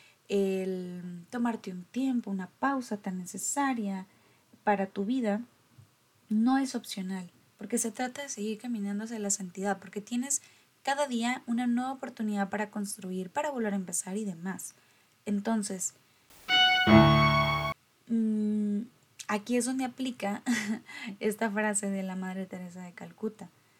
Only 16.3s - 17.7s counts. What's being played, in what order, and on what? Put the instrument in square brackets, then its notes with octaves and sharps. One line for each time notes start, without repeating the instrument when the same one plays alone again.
[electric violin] F#5
[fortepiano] D2 A2 [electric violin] C#6